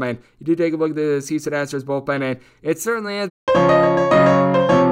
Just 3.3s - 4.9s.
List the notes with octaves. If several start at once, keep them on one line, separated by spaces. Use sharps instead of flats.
C5
C#3 F3 C#5
D#5
C#5
C#5
C#3 F#3 D#5
C#5
C5
C3 F3 C#5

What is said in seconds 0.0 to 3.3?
And you do take a look at this Houston Astros bullpen, and it certainly has